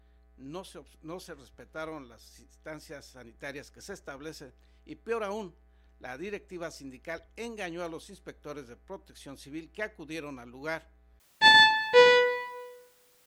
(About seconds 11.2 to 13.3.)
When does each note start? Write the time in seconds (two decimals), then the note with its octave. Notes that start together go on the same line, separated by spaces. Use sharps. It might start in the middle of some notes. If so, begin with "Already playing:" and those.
11.43 A5
11.94 B4